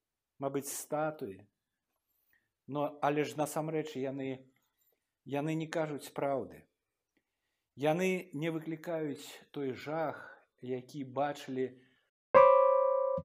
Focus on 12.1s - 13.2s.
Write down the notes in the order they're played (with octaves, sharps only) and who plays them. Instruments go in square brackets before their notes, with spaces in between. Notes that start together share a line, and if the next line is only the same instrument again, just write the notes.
[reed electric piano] C5 C#5 B5 D6